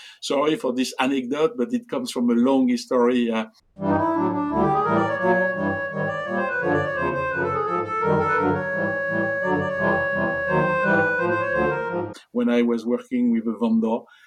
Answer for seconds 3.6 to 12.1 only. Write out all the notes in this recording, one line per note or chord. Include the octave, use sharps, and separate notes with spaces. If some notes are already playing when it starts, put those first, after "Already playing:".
G2 E3 G3
D#4
E4
A2 F#3 D4
D4
D2 D3 G3 E4
G4
G#4
A2 E3 G3 A#4
D5
C#5
A#2 F#3 C#5
G2 E3 G3 C#5
G#2 D#3 G3 C#5
D5
A#2 G3 C#5
C5
B4
G2 D3 F3 C#5
D5
C#5
E2 C#3 F3 C5
C5
F#2 C#3 F3 B4
A4
G#4
G#2 F3 A4
A4
F#2 D#3 G3 A#4
A4
B4
G2 D3 F#3 A#4
C#5
G#2 E3 G3
A2 E3 G3
G2 D3 F#3 D5
C#5
D5
C#5
F2 C3 E3 G3
E2 C3 E3 G3
D#2 D#3 F#3 C5
G#2 E3 G3 B4
A2 F3 C5
C5
C#5
D2 D3 F3 C5
A#4
G#2 F3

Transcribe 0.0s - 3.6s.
Sorry for this anecdote, but it comes from a long history uh,